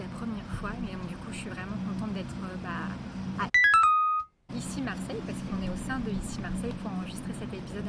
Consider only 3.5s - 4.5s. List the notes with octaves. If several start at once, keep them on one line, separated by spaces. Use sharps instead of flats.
B6
G#6
E6
D#6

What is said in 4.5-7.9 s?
Ici Marseille parce qu'on est au sein de Ici Marseille pour enregistrer cet épisode